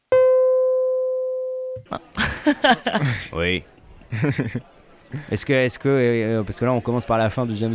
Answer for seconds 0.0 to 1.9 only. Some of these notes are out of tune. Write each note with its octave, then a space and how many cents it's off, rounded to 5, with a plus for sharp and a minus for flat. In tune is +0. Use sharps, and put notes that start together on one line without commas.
C5 -30